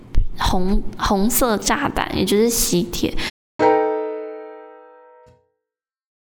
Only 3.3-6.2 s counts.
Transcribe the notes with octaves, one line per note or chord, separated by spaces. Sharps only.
D#4 A4 B4 G5 A#5